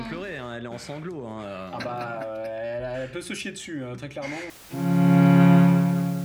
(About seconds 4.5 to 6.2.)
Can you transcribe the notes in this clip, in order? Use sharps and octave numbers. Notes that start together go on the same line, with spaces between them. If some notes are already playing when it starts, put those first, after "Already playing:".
C#3 F3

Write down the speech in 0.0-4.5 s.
de pleurer, hein, elle est en sanglots. hein, euh. Ah bah, euh, elle, elle peut se chier dessus, hein, très clairement.